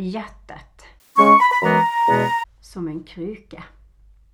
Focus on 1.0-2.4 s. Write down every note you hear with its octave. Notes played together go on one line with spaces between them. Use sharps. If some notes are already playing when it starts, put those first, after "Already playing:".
C#3 G#3 C#4 C#6
B5
B5
F#2 E3 G#3 B3 A#5
E2 B2 G#3 B3